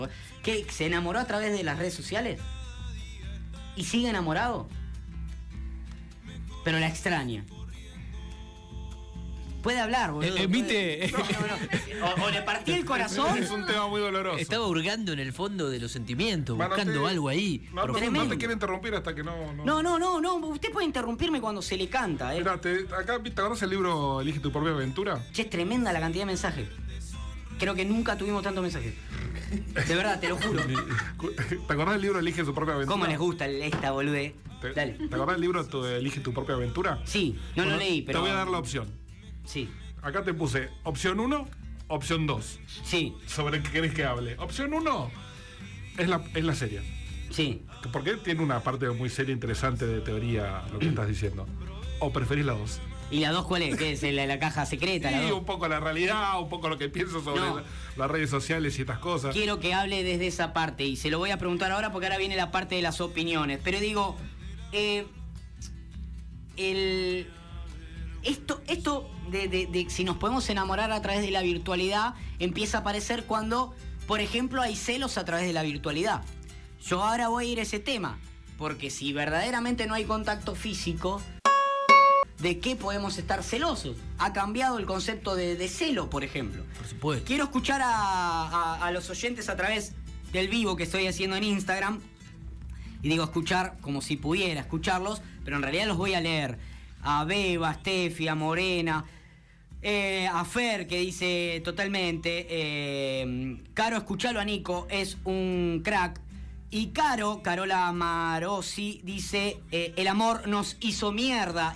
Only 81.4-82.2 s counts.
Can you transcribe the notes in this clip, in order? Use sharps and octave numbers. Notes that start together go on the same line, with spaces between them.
C#5
C#5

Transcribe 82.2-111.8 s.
¿de qué podemos estar celosos? Ha cambiado el concepto de, de celo, por ejemplo. Por supuesto. Quiero escuchar a, a- a los oyentes a través del vivo que estoy haciendo en Instagram. Y digo escuchar como si pudiera escucharlos, pero en realidad los voy a leer. A Beba, a Steffi, a Morena, eh, a Fer que dice totalmente, eh, Caro, escuchalo a Nico, es un crack. Y Caro, Carola Marosi, dice, eh, el amor nos hizo mierda